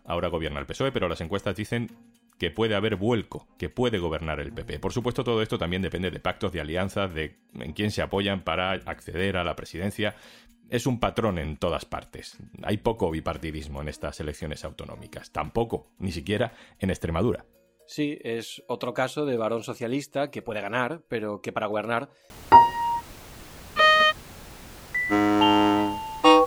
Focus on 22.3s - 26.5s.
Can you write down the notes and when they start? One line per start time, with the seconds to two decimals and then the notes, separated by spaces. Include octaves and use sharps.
22.52 A#5
23.78 D#5
24.95 B6
25.11 G#2
25.41 A5 F7 G7
26.24 D#4 B4 G5 C#6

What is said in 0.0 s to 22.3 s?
Ahora gobierna el PSOE, pero las encuestas dicen que puede haber vuelco, que puede gobernar el PP. Por supuesto, todo esto también depende de pactos, de alianzas, de en quién se apoyan para acceder a la presidencia, es un patrón en todas partes. Hay poco bipartidismo en estas elecciones autonómicas. Tampoco, ni siquiera en Extremadura. Sí, es otro caso de varón socialista que puede ganar, pero que para gobernar